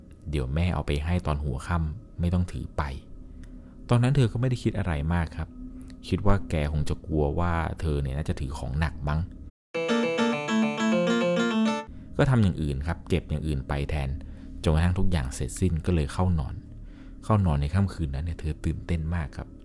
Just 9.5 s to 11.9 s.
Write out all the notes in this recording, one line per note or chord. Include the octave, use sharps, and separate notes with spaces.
E3
A#3 D4 A4
E3
A#3 D4 A4
D3
A3 E4
D3
A3 E4
F3
A#3 F4
F3
A#3 F4
A3
D4 A4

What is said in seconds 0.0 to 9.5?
เดี๋ยวแม่เอาไปให้ตอนหัวค่ำไม่ต้องถือไปตอนนั้นเธอก็ไม่ได้คิดอะไรมากครับคิดว่าแกคงจะกลัวว่าเธอเนี่ยน่าจะถือของหนักมั้ง